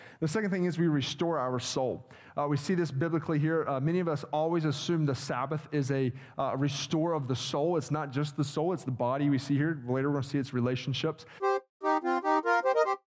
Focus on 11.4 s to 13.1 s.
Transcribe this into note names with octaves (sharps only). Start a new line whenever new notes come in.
G4 C5
D#4 G4
C4 F4
D#4 G4
F4 A#4
G4 C5
A#4 D#5
G4 C5